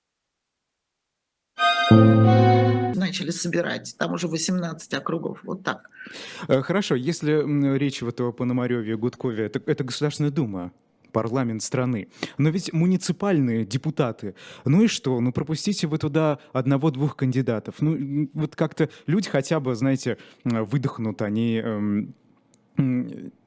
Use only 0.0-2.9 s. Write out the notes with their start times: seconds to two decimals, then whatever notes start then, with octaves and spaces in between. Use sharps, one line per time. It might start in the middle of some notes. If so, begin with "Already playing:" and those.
1.59 F5 D#6 G6
1.91 A2 C4
2.25 B3 C4 F#4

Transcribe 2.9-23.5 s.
начали собирать, там уже 18 округов, вот так. Э, хорошо, если речь вот о Пономареве, Гудкове, это, это Государственная Дума, парламент страны. Но ведь муниципальные депутаты, ну и что? Ну пропустите вы туда одного-двух кандидатов. Ну вот как-то люди хотя бы, знаете, выдохнут, они... Эм,